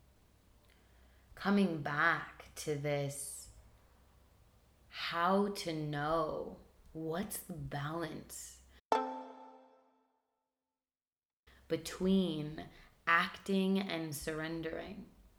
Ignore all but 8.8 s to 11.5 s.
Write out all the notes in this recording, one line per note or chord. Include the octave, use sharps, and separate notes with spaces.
C4 A4